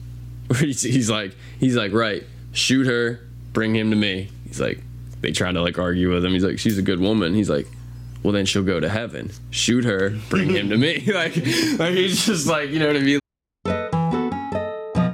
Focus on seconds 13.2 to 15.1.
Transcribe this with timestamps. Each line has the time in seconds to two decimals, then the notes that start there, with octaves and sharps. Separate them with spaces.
13.65 A4 B4 D#5
13.92 E3
14.11 B3 F#4 A4
14.32 C#4
14.52 A4 D#5
14.95 B2 F3 D#5